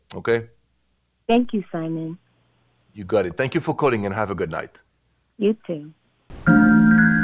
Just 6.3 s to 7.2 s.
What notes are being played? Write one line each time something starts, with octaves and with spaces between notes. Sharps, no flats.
E3 A3 D4 F6 G6
G6
F#6 G#6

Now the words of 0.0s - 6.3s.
Okay. Thank you, Simon. You got it. Thank you for calling and have a good night. You too.